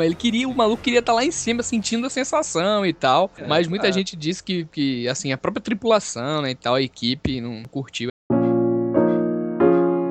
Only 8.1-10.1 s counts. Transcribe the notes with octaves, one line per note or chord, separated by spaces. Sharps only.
A#2 F3 C#4
F3 A#3 D#4 C#5
F3 C#4 F4 G#4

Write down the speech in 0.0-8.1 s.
Ele queria, o maluco queria estar lá em cima, sentindo a sensação e tal. Mas muita é. gente disse que, que, assim, a própria tripulação, né, e tal, a equipe não curtiu